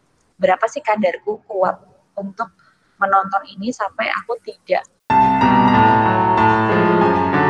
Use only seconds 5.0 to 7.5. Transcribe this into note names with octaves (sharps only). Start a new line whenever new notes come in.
C2 A5
B2 G3 A#5
A#5
A2 A5
F#3
A2 A5
F3 G#3
F#2 G#5
D3 F#3